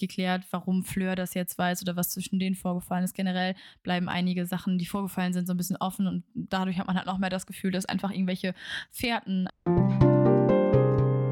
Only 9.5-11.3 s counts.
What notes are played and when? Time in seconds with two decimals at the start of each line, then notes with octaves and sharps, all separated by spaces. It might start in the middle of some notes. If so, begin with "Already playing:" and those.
9.66 F3
9.77 C3 G3
10.01 C3 D4 F4
10.25 A#3 G4 A#4
10.49 G3 C5
10.73 C3 G#4 C5
10.98 C3